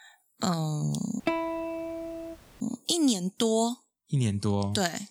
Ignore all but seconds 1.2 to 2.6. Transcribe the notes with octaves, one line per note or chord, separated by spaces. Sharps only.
E4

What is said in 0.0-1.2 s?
嗯